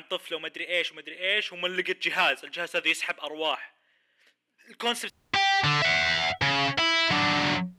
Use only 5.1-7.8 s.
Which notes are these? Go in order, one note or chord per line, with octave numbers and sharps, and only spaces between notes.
G4 G5
D3
E5 F#5
C#3
E4
F#3 D4